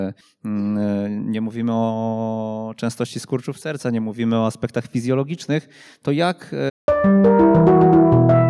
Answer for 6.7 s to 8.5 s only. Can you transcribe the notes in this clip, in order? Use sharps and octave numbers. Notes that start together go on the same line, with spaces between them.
D5
G3
A#4
E4
E3
F#4
F#4
E4
B2
E5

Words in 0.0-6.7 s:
e, nie mówimy o częstości skurczów serca, nie mówimy o aspektach fizjologicznych, to jak